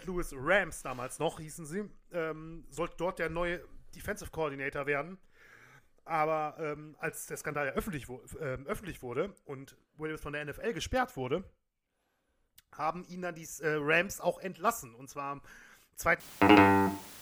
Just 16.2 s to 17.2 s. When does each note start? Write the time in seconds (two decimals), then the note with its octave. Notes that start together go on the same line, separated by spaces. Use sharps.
16.42 G2
16.49 G#2
16.57 G2